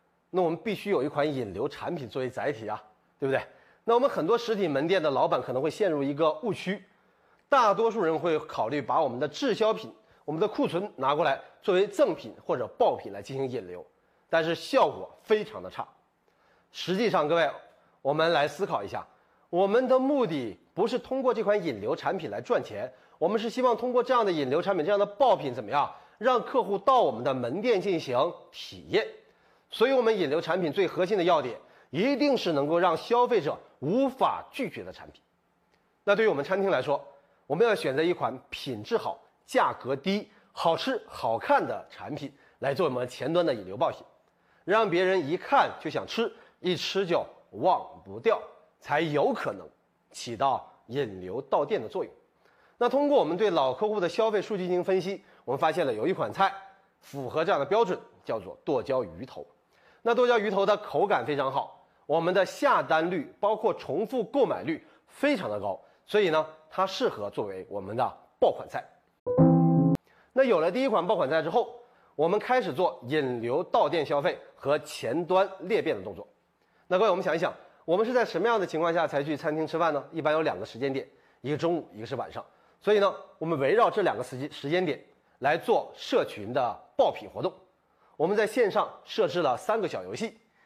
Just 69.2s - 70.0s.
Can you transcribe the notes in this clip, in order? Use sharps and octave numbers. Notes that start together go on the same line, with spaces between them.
B4
E3 C4 C5
C#3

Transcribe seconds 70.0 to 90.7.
那有了第一款爆款菜之后，我们开始做引流到店消费和前端裂变的动作。那各位，我们想一想。我们是在什么样的情况下才去餐厅吃饭呢？一般有两个时间点，一个中午，一个是晚上。所以呢，我们围绕这两个时间时间点来做社群的爆品活动。我们在线上设置了三个小游戏，